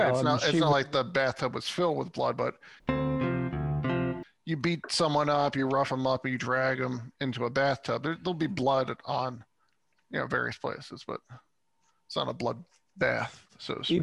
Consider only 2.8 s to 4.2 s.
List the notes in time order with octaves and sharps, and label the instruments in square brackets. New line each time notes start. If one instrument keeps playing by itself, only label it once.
[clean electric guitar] D2 C4
C3 F3
D2
C3
F3